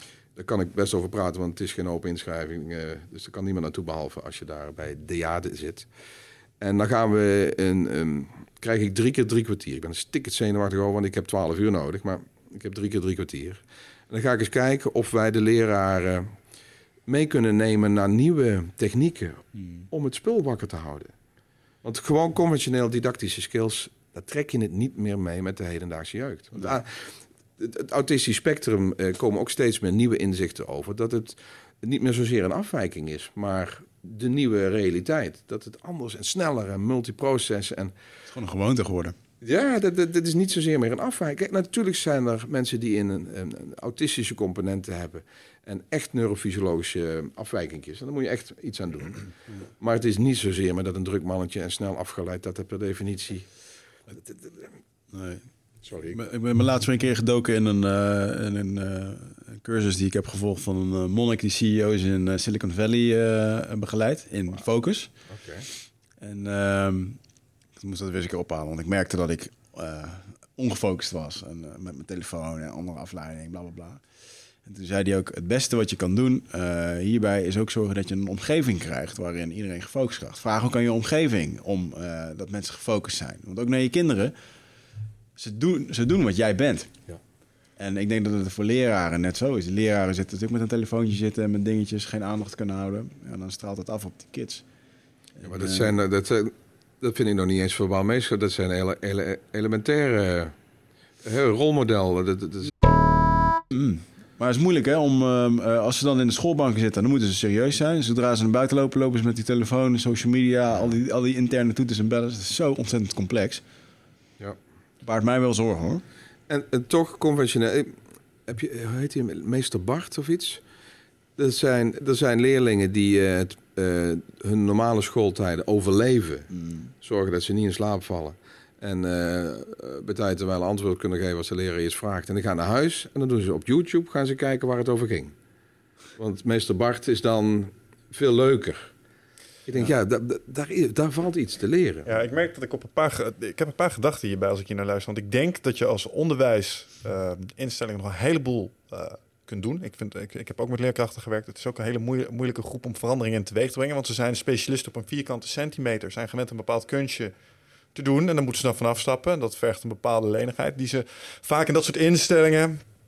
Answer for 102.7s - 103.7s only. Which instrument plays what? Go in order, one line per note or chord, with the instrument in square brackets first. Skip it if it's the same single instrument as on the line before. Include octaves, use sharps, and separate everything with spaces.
[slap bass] D#1 [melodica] E4